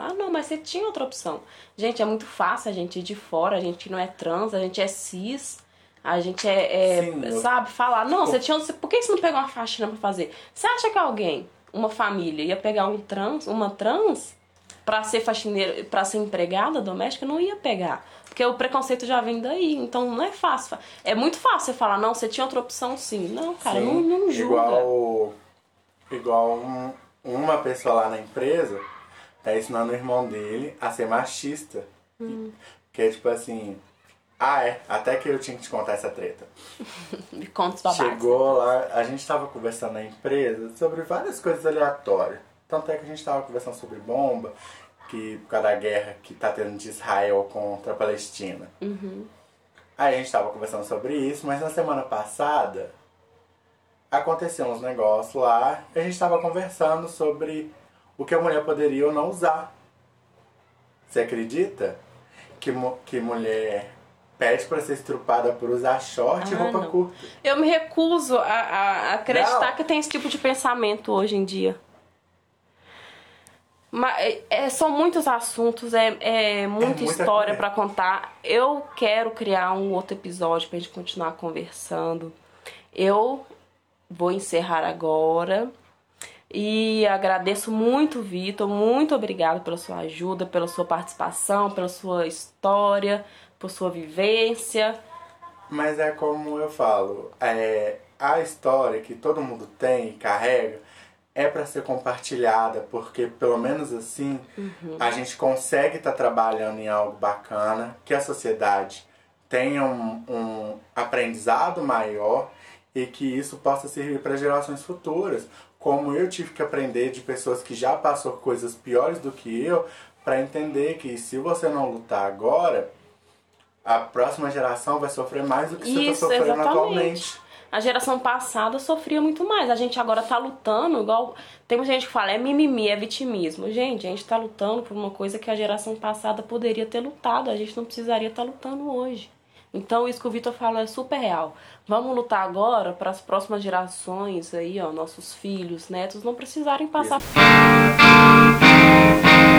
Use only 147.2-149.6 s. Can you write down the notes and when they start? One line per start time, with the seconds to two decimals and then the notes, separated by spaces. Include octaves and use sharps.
147.36 D3 G3 A#3 D4
147.99 D3 G3 A#3 D4
148.62 F2 D#3 G#3 C4 D#4
149.24 F2 D#3 G#3 C4 D#4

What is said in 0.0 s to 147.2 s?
Ah, não, mas você tinha outra opção. Gente, é muito fácil a gente ir de fora, a gente não é trans, a gente é cis. A gente é, é, Sim, sabe, falar, não, você tinha. Por que você não pegou uma faxina pra fazer? Você acha que alguém, uma família, ia pegar um trans, uma trans, pra ser faxineira, pra ser empregada doméstica? Não ia pegar. Porque o preconceito já vem daí. Então não é fácil. É muito fácil você falar, não, você tinha outra opção sim. Não, cara, Sim, não, não julga. Igual, igual um, uma pessoa lá na empresa tá ensinando o irmão dele a ser machista. Hum. Que é tipo assim. Ah, é. Até que eu tinha que te contar essa treta. Me conta os babados. Chegou lá, a gente tava conversando na empresa sobre várias coisas aleatórias. Tanto é que a gente tava conversando sobre bomba, que por causa da guerra que tá tendo de Israel contra a Palestina. Uhum. Aí a gente tava conversando sobre isso, mas na semana passada aconteceu uns negócios lá e a gente tava conversando sobre o que a mulher poderia ou não usar. Você acredita que, que mulher pede pra ser estrupada por usar short e Ah, roupa não. curta? Eu me recuso a, a- acreditar Não. que tem esse tipo de pensamento hoje em dia. Mas é, são muitos assuntos, é, é muita, muita história pra contar. Eu quero criar um outro episódio pra gente continuar conversando. Eu vou encerrar agora. E agradeço muito, Vitor. Muito obrigado pela sua ajuda, pela sua participação, pela sua história, por sua vivência. Mas é como eu falo, é, a história que todo mundo tem e carrega é para ser compartilhada, porque pelo menos assim a gente consegue estar trabalhando em algo bacana, que a sociedade tenha um, um aprendizado maior e que isso possa servir para gerações futuras. Como eu tive que aprender de pessoas que já passou coisas piores do que eu, para entender que se você não lutar agora, a próxima geração vai sofrer mais do que você está Isso, sofrendo exatamente. atualmente. A geração passada sofria muito mais. A gente agora tá lutando, igual. Tem muita gente que fala, é mimimi, é vitimismo. Gente, a gente tá lutando por uma coisa que a geração passada poderia ter lutado. A gente não precisaria estar lutando hoje. Então, isso que o Vitor falou é super real. Vamos lutar agora para as próximas gerações aí, ó, nossos filhos, netos, não precisarem passar